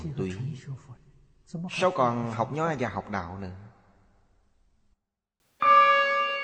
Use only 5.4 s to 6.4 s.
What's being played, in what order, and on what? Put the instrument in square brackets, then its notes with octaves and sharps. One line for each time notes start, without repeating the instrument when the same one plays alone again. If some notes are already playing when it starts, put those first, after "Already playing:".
[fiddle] C#5 [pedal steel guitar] D6